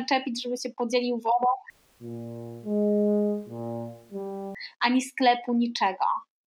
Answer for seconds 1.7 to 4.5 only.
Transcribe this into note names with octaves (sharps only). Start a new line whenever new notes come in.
A#2
G#3
A#2
G3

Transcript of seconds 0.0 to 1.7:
zaczepić, żeby się podzielił wodą,